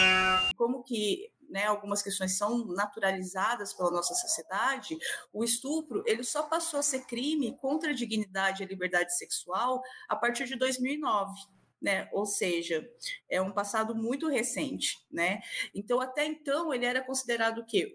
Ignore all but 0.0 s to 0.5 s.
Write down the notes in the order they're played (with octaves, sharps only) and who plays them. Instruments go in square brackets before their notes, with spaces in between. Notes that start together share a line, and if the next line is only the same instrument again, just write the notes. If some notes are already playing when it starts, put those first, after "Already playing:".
Already playing: [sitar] F#3 [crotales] F7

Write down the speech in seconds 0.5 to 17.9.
como que né, algumas questões são naturalizadas pela nossa sociedade, o estupro ele só passou a ser crime contra a dignidade e a liberdade sexual a partir de 2009 né? Ou seja, é um passado muito recente, né? Então, até então, ele era considerado o quê?